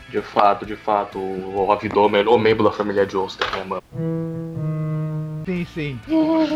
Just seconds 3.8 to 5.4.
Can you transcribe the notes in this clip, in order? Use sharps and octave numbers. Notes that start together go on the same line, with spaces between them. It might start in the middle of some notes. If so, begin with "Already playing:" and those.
E3
D#3